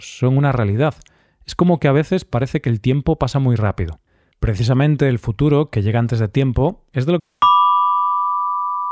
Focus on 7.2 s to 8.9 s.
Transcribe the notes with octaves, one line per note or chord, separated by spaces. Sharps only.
B5 D6